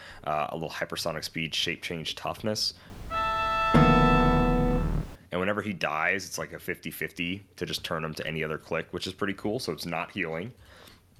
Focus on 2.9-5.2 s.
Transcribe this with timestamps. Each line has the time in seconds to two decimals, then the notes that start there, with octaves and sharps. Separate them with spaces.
3.11 E5 A5
3.74 D#1 A2 D3 D#3 F3 A#3 B3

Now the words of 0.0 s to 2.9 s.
Uh, a little hypersonic speed, shape change, toughness.